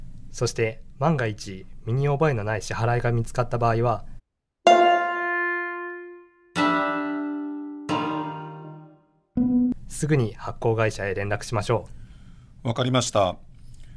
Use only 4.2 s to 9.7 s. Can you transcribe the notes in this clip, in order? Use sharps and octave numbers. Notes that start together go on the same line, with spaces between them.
F4 F5
G3 D4 E5
D#3 G3 F4
B3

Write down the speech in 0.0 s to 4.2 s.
そして、万が一、身に覚えのない支払いが見つかった場合は、